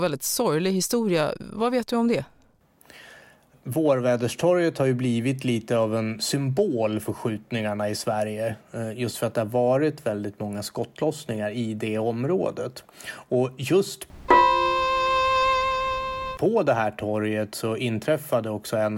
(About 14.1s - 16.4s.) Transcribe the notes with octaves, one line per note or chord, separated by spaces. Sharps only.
F4 C5